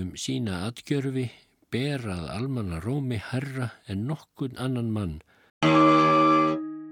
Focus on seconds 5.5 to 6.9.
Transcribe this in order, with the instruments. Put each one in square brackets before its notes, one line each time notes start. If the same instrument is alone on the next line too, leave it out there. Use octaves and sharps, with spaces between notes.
[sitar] D#2
[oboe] D6